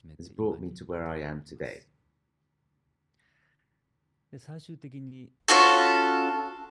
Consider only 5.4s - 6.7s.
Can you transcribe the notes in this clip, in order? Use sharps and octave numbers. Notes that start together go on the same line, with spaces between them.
C#4 F4 F#4 A4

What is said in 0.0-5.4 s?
has brought me to where I am today. In